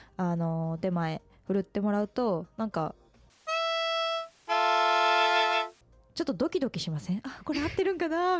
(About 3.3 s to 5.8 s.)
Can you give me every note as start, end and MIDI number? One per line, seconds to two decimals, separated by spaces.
3.48 4.21 76
4.50 5.63 65
4.50 5.63 69
4.50 5.63 76